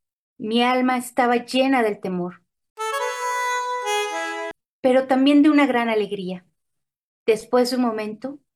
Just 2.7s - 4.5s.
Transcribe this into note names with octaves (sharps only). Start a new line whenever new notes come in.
A4
C#5
B4
G#4
E4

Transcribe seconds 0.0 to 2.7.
Mi alma estaba llena del temor,